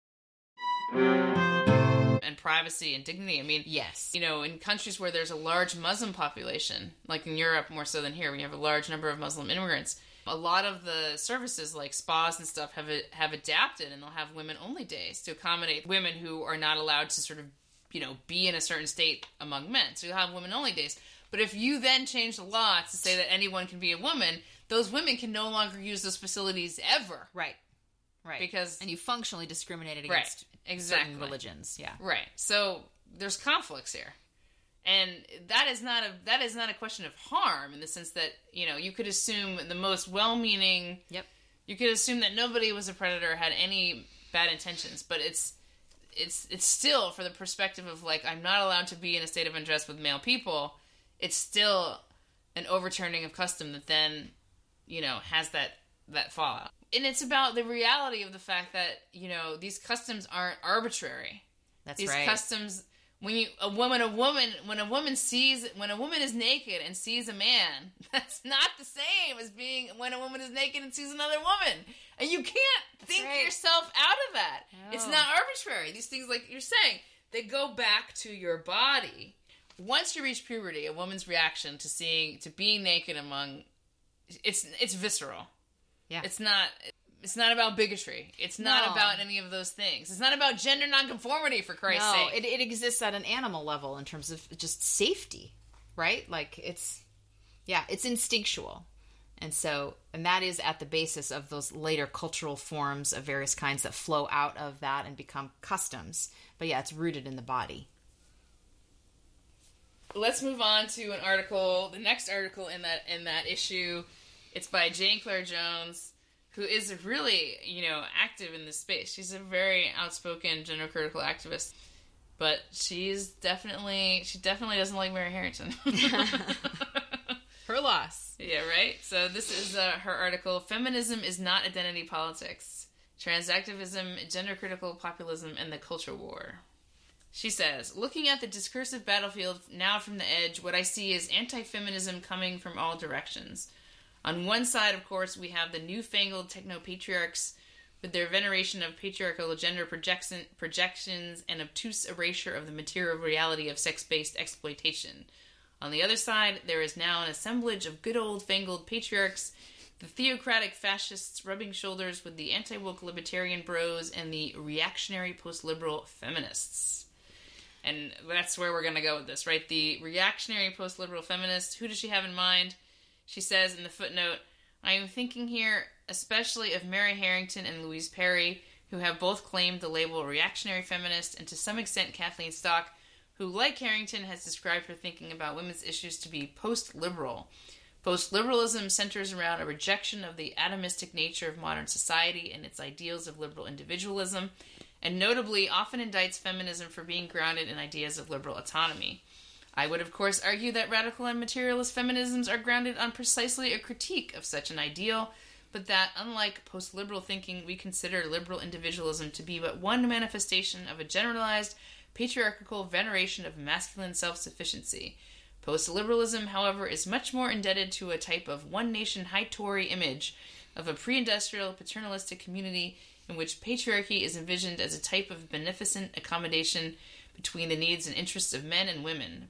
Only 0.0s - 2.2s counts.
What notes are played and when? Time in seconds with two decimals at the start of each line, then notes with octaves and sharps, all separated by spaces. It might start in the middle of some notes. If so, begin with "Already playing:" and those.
0.59 B5
0.91 C3 F#3
1.35 F3 C5
1.67 A2 C3 A3 C5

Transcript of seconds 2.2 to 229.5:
and privacy and dignity. I mean, Yes. you know, in countries where there's a large Muslim population, like in Europe more so than here, we have a large number of Muslim immigrants. A lot of the services like spas and stuff have have adapted, and they'll have women only days to accommodate women who are not allowed to sort of, you know, be in a certain state among men. So you'll have women only days. But if you then change the law to say that anyone can be a woman, those women can no longer use those facilities ever. Right. Right. Because- and you functionally discriminated Right. against Exactly. certain religions. Yeah. Right. So there's conflicts here. And that is not a that is not a question of harm in the sense that, you know, you could assume the most well-meaning Yep. you could assume that nobody was a predator had any bad intentions, but it's it's it's still for the perspective of like I'm not allowed to be in a state of undress with male people, it's still an overturning of custom that then, you know, has that that fallout. And it's about the reality of the fact that, you know, these customs aren't arbitrary That's these right. customs when you a woman a woman when a woman sees when a woman is naked and sees a man that's not the same as being when a woman is naked and sees another woman and you can't think right. yourself out of that No. it's not arbitrary these things like you're saying they go back to your body. Once you reach puberty, a woman's reaction to seeing to being naked among it's it's visceral. Yeah. It's not it's not about bigotry. It's not No. about any of those things. It's not about gender nonconformity for Christ's no, sake. it, it exists at an animal level in terms of just safety, right? Like it's, yeah, it's instinctual. And so, and that is at the basis of those later cultural forms of various kinds that flow out of that and become customs. But yeah, it's rooted in the body. Let's move on to an article, the next article in that in that issue. It's by Jane Clare Jones, who is really, you know, active in this space. She's a very outspoken gender critical activist. But she's definitely she definitely doesn't like Mary Harrington. Her loss. Yeah, right? So this is uh, her article Feminism is not identity politics. Transactivism, gender critical populism, and the culture war. She says, looking at the discursive battlefield now from the edge, what I see is anti feminism coming from all directions. On one side, of course, we have the newfangled techno patriarchs with their veneration of patriarchal gender projection, projections and obtuse erasure of the material reality of sex based exploitation. On the other side, there is now an assemblage of good old fangled patriarchs, the theocratic fascists rubbing shoulders with the anti woke libertarian bros and the reactionary post liberal feminists. And that's where we're going to go with this, right? The reactionary post liberal feminist, who does she have in mind? She says in the footnote, I am thinking here especially of Mary Harrington and Louise Perry, who have both claimed the label reactionary feminist, and to some extent Kathleen Stock, who, like Harrington, has described her thinking about women's issues to be post liberal. Post liberalism centers around a rejection of the atomistic nature of modern society and its ideals of liberal individualism, and notably often indicts feminism for being grounded in ideas of liberal autonomy. I would, of course, argue that radical and materialist feminisms are grounded on precisely a critique of such an ideal, but that, unlike post liberal thinking, we consider liberal individualism to be but one manifestation of a generalized patriarchal veneration of masculine self sufficiency. Post liberalism, however, is much more indebted to a type of one nation high Tory image of a pre industrial paternalistic community in which patriarchy is envisioned as a type of beneficent accommodation between the needs and interests of men and women.